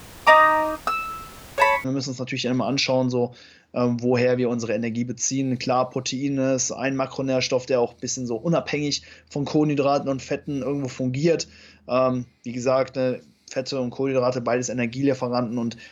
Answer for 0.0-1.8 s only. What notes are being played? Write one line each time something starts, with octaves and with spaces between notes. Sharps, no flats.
D#4 D#5 A#5 D6
E6
C#5 A5 B5